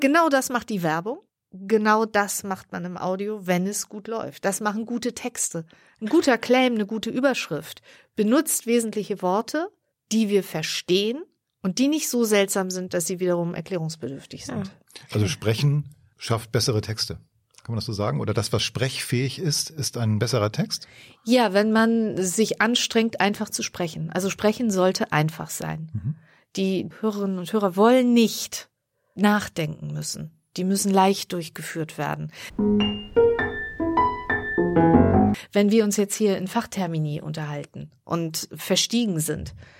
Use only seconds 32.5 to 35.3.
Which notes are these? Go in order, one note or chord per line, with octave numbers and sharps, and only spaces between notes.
G#2
F7
A#4
A6
E4
B5
A6
F3
E3
F#1
G#1